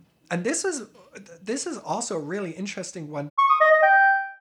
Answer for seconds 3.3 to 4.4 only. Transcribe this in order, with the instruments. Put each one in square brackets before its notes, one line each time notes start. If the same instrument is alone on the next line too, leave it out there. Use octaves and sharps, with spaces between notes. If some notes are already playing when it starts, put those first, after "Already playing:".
[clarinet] C#6
D#6
D#5
D#5
G5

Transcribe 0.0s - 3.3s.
and this is this is also a really interesting one.